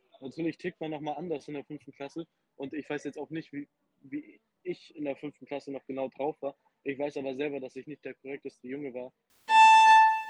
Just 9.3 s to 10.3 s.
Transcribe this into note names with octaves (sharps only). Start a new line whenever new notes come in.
A5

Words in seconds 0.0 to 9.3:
natürlich tickt man nochmal anders in der fünften Klasse. Und ich weiß jetzt auch nicht, wie, wie ich in der fünften Klasse noch genau drauf war. Ich weiß aber selber, dass ich nicht der korrekteste Junge war